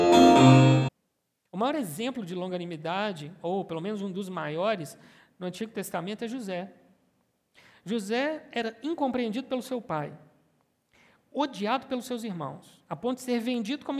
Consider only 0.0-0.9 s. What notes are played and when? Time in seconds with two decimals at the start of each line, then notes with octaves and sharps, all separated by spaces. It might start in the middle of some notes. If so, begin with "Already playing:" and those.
Already playing: F2
0.12 A#3 C4 D#4
0.35 C3 C4 D#4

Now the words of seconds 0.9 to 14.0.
O maior exemplo de longanimidade, ou pelo menos um dos maiores, no Antigo Testamento é José. José era incompreendido pelo seu pai, odiado pelos seus irmãos, a ponto de ser vendido como